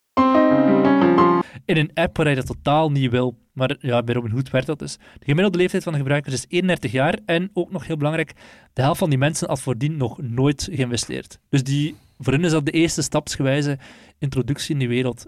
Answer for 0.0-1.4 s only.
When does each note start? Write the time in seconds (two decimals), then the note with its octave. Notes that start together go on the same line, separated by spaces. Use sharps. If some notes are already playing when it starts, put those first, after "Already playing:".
0.17 C4 C6
0.35 D#4
0.51 C#3
0.68 G3
0.85 C#4
1.01 F3
1.18 F3 C6